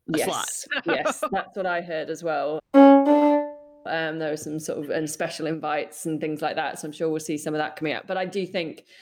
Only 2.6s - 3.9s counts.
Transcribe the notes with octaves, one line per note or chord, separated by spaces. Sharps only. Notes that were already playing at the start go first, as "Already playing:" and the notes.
C#4
D4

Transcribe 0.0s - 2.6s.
yes, yes, that's what I heard as well.